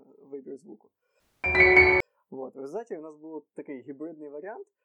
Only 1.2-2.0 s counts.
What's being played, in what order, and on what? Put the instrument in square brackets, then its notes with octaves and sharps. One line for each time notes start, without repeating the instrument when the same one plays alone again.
[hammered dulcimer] F#3 [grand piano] D7
[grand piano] B6
C#7
[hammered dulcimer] D4
[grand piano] C#7